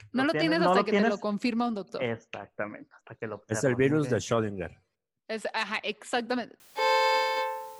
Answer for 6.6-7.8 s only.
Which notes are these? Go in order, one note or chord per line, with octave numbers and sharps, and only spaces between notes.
A4 C5